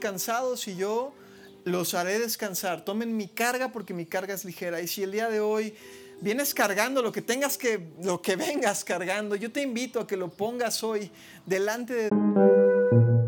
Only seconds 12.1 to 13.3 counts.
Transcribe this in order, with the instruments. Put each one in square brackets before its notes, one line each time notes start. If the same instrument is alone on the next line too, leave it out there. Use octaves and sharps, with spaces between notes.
[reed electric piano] G#3 D#4
[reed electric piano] G3 [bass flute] B4
[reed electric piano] A#2